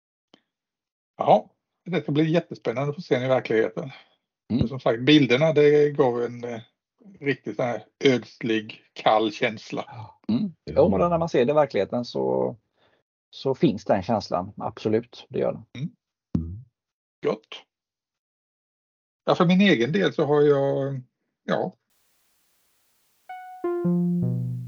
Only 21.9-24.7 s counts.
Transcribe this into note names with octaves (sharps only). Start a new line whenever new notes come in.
F#5
F4
F3
B2